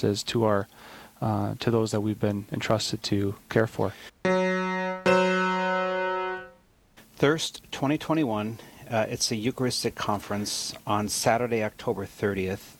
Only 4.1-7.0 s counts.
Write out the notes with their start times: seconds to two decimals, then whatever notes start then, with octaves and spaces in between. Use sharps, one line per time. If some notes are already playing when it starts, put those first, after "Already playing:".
4.25 F#3
5.06 F#3 C5 E7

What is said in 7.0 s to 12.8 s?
Thirst 2021. Uh, it's a Eucharistic conference on Saturday, October 30th.